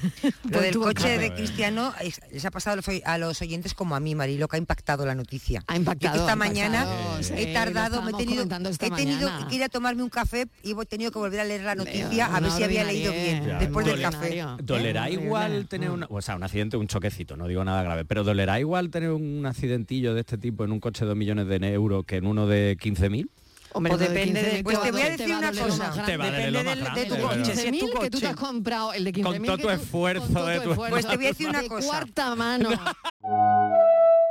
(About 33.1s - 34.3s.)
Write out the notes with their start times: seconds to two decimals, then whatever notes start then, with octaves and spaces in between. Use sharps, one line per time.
33.23 G#2 G#3 F#5
33.70 E5